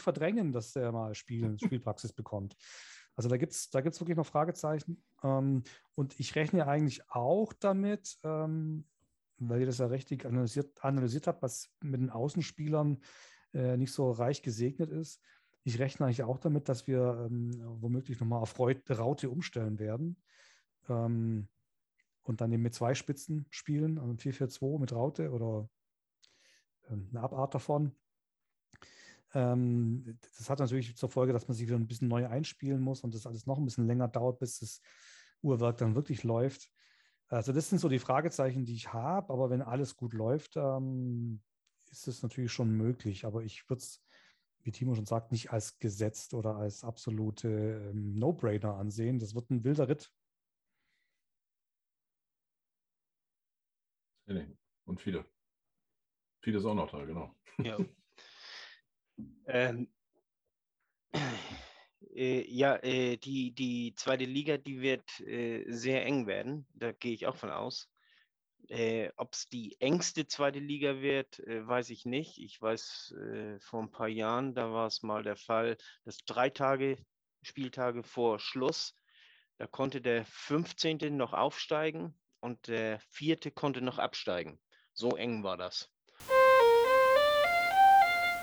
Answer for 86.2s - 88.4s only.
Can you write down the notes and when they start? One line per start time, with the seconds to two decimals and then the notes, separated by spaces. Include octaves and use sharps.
86.30 C5
86.59 A#4
86.87 C5
87.16 D5
87.44 F5
87.73 G5
88.02 F5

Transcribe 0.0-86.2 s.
verdrängen, dass er mal Spiel, Spielpraxis bekommt. Also da gibt es da gibt's wirklich noch Fragezeichen. Ähm, und ich rechne eigentlich auch damit, ähm, weil ihr das ja richtig analysiert, analysiert habt, was mit den Außenspielern äh, nicht so reich gesegnet ist. Ich rechne eigentlich auch damit, dass wir ähm, womöglich nochmal auf Raute umstellen werden. Ähm, und dann eben mit zwei Spitzen spielen, also 4-4-2 mit Raute oder äh, eine Abart davon. Ähm, das hat natürlich zur Folge, dass man sich wieder ein bisschen neu einspielen muss und das alles noch ein bisschen länger dauert, bis das Uhrwerk dann wirklich läuft. Also das sind so die Fragezeichen, die ich habe, aber wenn alles gut läuft, ähm, ist es natürlich schon möglich. Aber ich würde es, wie Timo schon sagt, nicht als gesetzt oder als absolute ähm, No-Brainer ansehen. Das wird ein wilder Ritt. Und viele. Viele ist auch noch da, genau. Ja. Ähm, äh, ja, äh, die, die zweite Liga, die wird äh, sehr eng werden. Da gehe ich auch von aus. Äh, Ob es die engste zweite Liga wird, äh, weiß ich nicht. Ich weiß, äh, vor ein paar Jahren, da war es mal der Fall, dass drei Tage, Spieltage vor Schluss, da konnte der 15. noch aufsteigen und der vierte konnte noch absteigen. So eng war das.